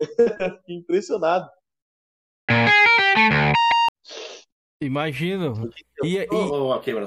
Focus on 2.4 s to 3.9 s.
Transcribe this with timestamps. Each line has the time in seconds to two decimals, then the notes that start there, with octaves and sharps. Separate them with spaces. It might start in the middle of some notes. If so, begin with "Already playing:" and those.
2.50 A#2
2.67 G#4
2.86 A#4
2.98 G4
3.17 A3
3.31 D2
3.55 A#5
3.72 A#5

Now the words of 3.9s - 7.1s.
Imagino. E, e Ô, ô, ok, mano.